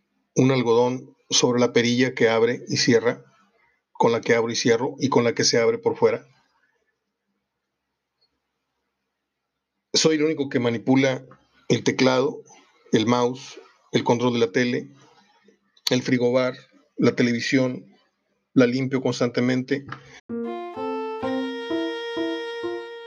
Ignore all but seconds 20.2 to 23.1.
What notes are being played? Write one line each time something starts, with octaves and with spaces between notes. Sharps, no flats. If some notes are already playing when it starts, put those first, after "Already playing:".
A#3
F4
C4 A4
C4 A#4
E4
E4
F4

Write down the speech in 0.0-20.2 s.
un algodón sobre la perilla que abre y cierra, con la que abro y cierro y con la que se abre por fuera. Soy el único que manipula el teclado, el mouse, el control de la tele, el frigobar, la televisión, la limpio constantemente